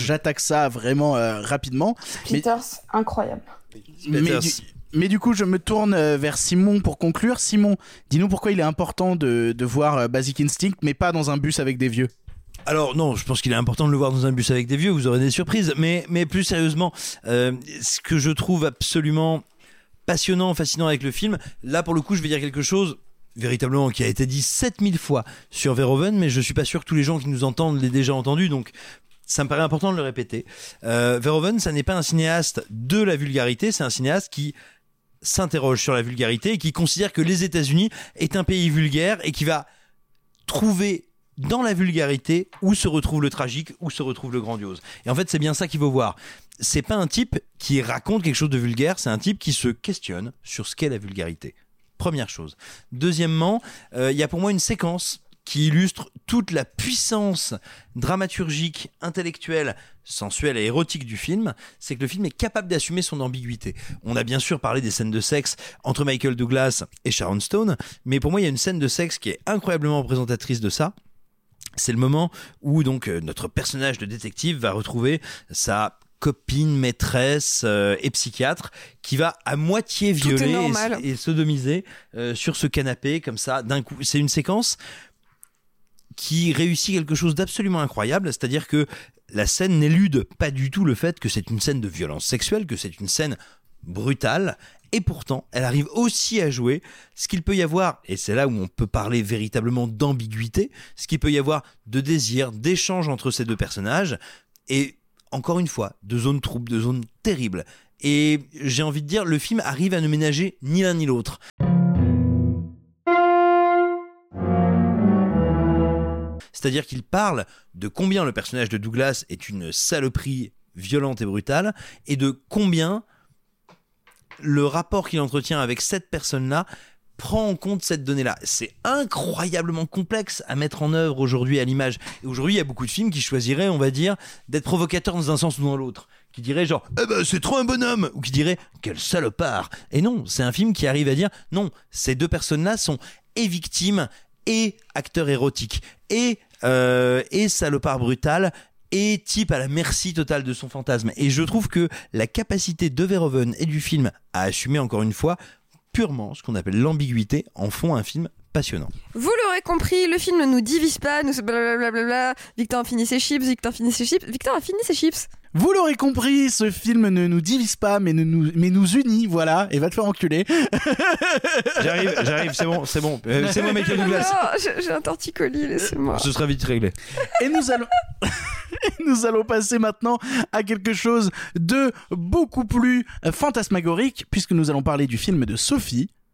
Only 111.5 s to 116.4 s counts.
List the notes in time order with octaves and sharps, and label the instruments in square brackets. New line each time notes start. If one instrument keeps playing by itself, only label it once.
[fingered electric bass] C#3 F3
F2 A#2 E3 B3
[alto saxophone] F4
[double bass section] F#2 F3 F#3 A#3
G#2 F#3 G3 A3
D#2 E3 A3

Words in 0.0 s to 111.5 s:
j'attaque ça vraiment euh, rapidement. Mais- Peters, incroyable. mais, du, mais du coup, je me tourne vers Simon pour conclure. Simon, dis-nous pourquoi il est important de, de voir Basic Instinct, mais pas dans un bus avec des vieux. Alors non, je pense qu'il est important de le voir dans un bus avec des vieux, vous aurez des surprises. Mais, mais plus sérieusement, euh, ce que je trouve absolument passionnant, fascinant avec le film, là pour le coup je vais dire quelque chose véritablement qui a été dit 7000 fois sur Verhoeven, mais je suis pas sûr que tous les gens qui nous entendent l'aient déjà entendu, donc ça me paraît important de le répéter. Euh, Verhoeven, ça n'est pas un cinéaste de la vulgarité, c'est un cinéaste qui s'interroge sur la vulgarité et qui considère que les États-Unis est un pays vulgaire et qui va trouver dans la vulgarité où se retrouve le tragique, où se retrouve le grandiose. Et en fait, c'est bien ça qu'il faut voir. C'est pas un type qui raconte quelque chose de vulgaire, c'est un type qui se questionne sur ce qu'est la vulgarité. Première chose. Deuxièmement, euh, il y a pour moi une séquence qui illustre toute la puissance dramaturgique, intellectuelle, sensuelle et érotique du film, c'est que le film est capable d'assumer son ambiguïté. On a bien sûr parlé des scènes de sexe entre Michael Douglas et Sharon Stone, mais pour moi il y a une scène de sexe qui est incroyablement représentatrice de ça. C'est le moment où donc euh, notre personnage de détective va retrouver sa copine, maîtresse euh, et psychiatre qui va à moitié violer et sodomiser euh, sur ce canapé comme ça d'un coup. C'est une séquence qui réussit quelque chose d'absolument incroyable, c'est-à-dire que la scène n'élude pas du tout le fait que c'est une scène de violence sexuelle, que c'est une scène brutale, et pourtant elle arrive aussi à jouer ce qu'il peut y avoir, et c'est là où on peut parler véritablement d'ambiguïté, ce qu'il peut y avoir de désir, d'échange entre ces deux personnages, et encore une fois, de zones troubles, de zones terribles. Et j'ai envie de dire, le film arrive à ne ménager ni l'un ni l'autre.